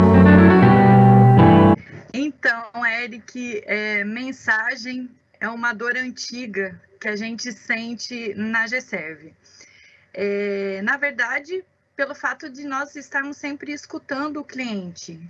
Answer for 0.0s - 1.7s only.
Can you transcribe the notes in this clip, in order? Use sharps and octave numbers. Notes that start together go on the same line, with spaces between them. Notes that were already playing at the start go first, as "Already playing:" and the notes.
Already playing: F#2 F#3 A3
C4
D4
E4
F#4
B2 G3 G4
G2 E3 A3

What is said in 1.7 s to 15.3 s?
Então, Eric, é, mensagem é uma dor antiga que a gente sente na GSERV. É, na verdade, pelo fato de nós estarmos sempre escutando o cliente.